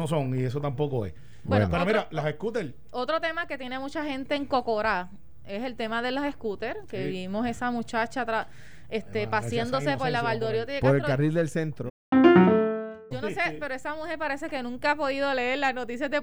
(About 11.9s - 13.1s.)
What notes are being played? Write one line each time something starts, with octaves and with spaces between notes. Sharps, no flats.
C4
F4
F#3
A3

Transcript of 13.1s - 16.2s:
Yo no sé, pero esa mujer parece que nunca ha podido leer las noticias de